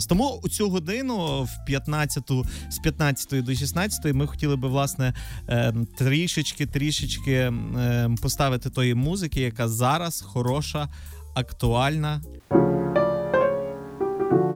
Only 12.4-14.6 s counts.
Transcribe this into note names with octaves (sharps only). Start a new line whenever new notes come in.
D2 C#3 F3 C#5
D5
C5
C#5
G4
G4
D3 F3 F#4